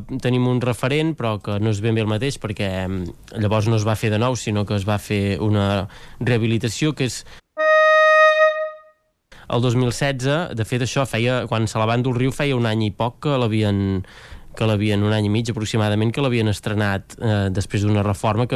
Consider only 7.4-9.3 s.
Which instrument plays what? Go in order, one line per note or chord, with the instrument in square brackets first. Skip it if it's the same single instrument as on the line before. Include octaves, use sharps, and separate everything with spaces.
[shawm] D#5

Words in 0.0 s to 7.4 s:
tenim un referent però que no és ben bé el mateix perquè mm, llavors no es va fer de nou sinó que es va fer una rehabilitació que és